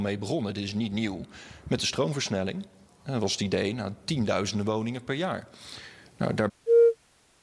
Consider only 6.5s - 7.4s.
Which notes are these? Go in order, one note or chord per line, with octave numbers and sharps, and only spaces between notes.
A#4